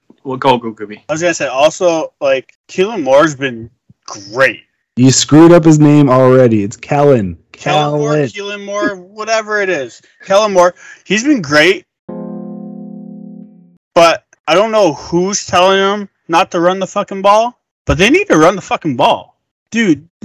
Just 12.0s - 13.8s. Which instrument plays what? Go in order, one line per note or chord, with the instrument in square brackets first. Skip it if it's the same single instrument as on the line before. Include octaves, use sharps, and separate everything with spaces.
[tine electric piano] F3 G#3 B3